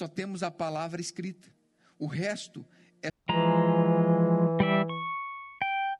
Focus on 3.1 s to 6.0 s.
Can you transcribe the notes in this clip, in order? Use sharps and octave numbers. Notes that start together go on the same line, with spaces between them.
E3 F3 G#3 A#5
G3 D5 E5
C#6
G5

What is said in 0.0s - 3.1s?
só temos a palavra escrita, o resto é